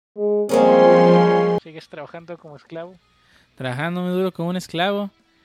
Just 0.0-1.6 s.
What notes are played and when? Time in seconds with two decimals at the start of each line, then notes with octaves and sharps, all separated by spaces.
0.17 G#3
0.49 F3 G3 G#3 A#3 C4 C#4 G#4 C6